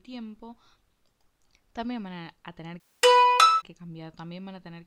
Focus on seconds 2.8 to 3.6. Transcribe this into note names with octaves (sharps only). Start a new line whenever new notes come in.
B4
E6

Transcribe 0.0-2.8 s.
tiempo también van a, tener